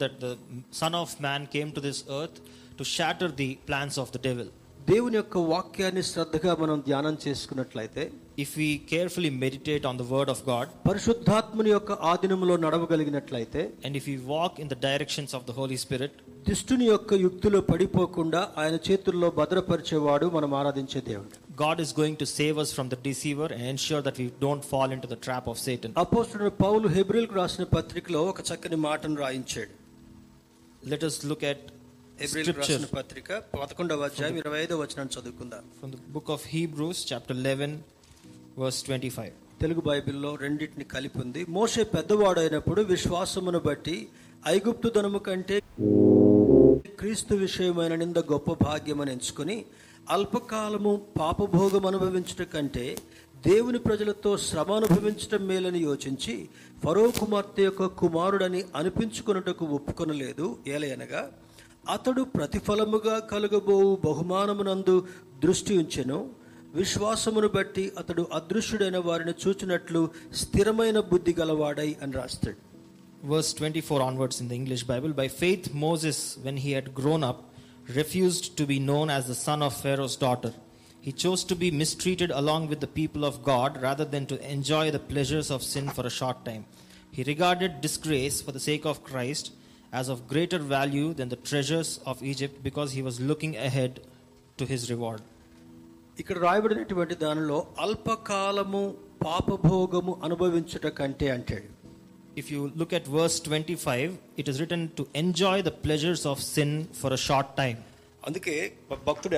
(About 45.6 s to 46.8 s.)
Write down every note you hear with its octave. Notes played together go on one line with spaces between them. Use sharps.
G#2 B2
C#2 C3